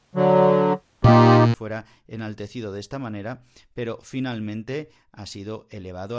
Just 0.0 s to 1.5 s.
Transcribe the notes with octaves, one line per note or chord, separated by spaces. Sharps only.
D3 F#3
A#2 A#3 D#4 F4 G4